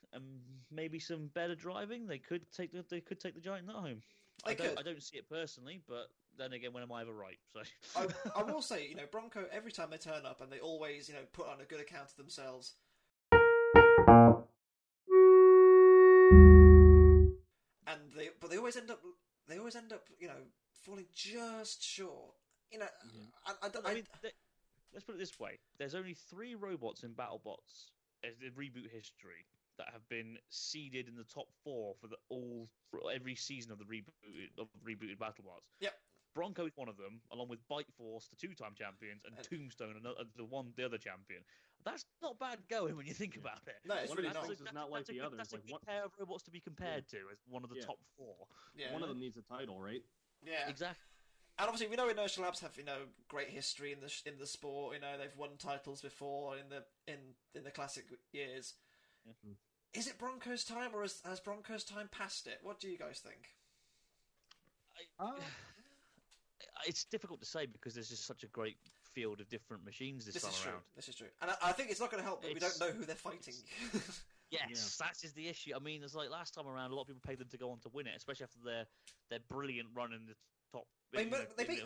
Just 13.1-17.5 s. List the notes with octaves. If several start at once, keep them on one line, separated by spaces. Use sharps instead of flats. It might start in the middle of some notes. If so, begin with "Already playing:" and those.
A#4
A#4
A#2
F#4
G#1 D#2 G3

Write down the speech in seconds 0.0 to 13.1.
and maybe some better driving, they could take the they could take the giant nut home. I don't, could. I don't see it personally, but then again, when am I ever right? So I, I will say, you know, Bronco every time they turn up and they always, you know, put on a good account of themselves,